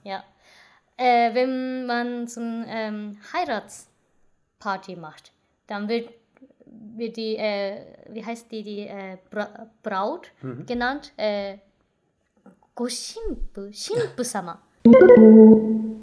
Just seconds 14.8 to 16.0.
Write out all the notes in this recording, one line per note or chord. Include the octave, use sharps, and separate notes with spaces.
A#3
C5
F#4
B4
A3